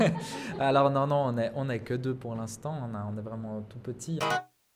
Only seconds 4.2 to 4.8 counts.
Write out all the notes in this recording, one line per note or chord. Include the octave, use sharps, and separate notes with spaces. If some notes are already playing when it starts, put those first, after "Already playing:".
D#3 G#3 D#4 E4
F#4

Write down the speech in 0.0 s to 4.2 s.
Alors non, non, on est, on est que deux pour l'instant. On, a- on est vraiment tout petit.